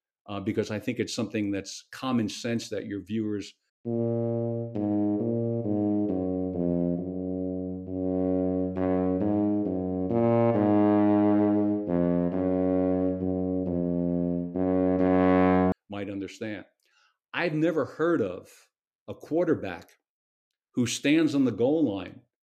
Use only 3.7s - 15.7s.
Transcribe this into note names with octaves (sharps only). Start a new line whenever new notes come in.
A#2
G#2
A#2
G#2
F#2
F2
F#2
F#2
F#2
G#2
F#2
A#2
G#2
F2
F#2
F#2
F2
F#2
F#2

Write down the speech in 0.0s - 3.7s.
uh, because i think it's something that's common sense that your viewers